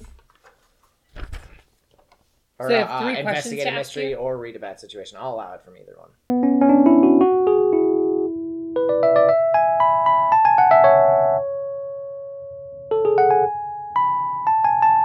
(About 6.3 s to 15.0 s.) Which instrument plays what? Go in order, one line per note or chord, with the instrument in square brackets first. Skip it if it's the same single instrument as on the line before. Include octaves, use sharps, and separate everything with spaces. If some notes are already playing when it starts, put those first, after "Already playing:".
Already playing: [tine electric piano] B3
C#4
C#4
D4
E4
F#4
F#4
G#4
E4
B4
D5
E5
D5
E5
G#5
B5
B5
A5
G#5
F#5
E5
C#5
A4
G#4
F#5
G#5
B5
A5
G#5
A5